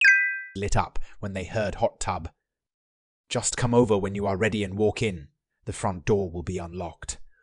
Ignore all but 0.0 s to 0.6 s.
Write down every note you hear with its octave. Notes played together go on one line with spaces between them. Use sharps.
G6 B6 D#7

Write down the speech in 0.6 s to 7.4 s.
lit up when they heard hot tub. Just come over when you are ready and walk in. The front door will be unlocked.